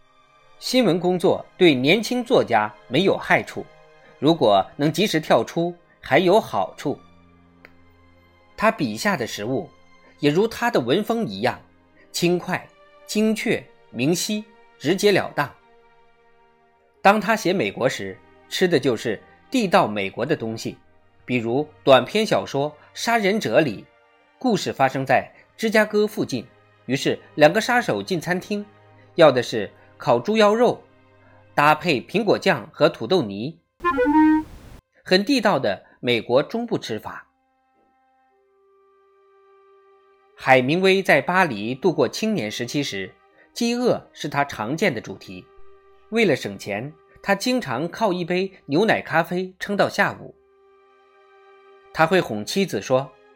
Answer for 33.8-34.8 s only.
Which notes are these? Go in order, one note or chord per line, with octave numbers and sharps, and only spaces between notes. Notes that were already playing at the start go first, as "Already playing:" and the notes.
F4
C#4
B4
D4
D#4